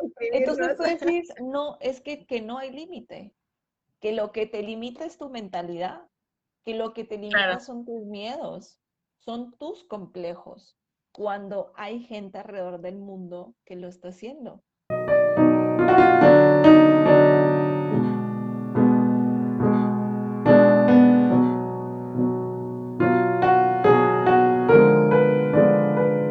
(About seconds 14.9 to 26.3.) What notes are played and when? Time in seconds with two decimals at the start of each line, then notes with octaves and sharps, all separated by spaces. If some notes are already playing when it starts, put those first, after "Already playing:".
Already playing: B2 F#3 D#5
15.08 D5
15.37 B2 F#3 D#4
15.79 F4
15.88 F#4
15.98 F4
16.21 D3 F#3 D4
16.64 D#4
17.06 D3 F#3 D4
17.91 B2 G#3
18.75 B2 G#3 B3
19.60 B2 G#3
20.45 B2 G#3 D4
20.88 B3
21.30 B2 F#3
22.15 B2 F#3
22.99 B2 F#3 F4
23.42 F#4
23.84 B2 F#3 G#4
24.26 F#4
24.69 D3 F3 G#3 A#4
25.11 B4
25.53 D3 F3 G#3 D5
25.97 B4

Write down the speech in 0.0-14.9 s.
entonces tú decís, no, es que, que no hay límite. Que lo que te limita es tu mentalidad. Que lo que te limita son tus miedos. Son tus complejos. Cuando hay gente alrededor del mundo que lo está haciendo.